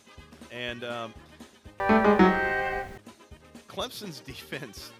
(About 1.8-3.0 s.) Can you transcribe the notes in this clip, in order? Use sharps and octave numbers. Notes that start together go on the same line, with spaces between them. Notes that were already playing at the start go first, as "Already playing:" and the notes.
Already playing: G4 B4 D5 G5
A3
G#3
F#3 G4 C5 D#5 F#5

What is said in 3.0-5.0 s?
Clemson's defense.